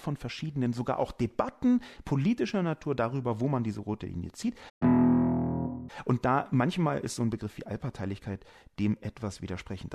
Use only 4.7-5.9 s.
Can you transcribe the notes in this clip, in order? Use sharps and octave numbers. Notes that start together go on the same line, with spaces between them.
E2 B2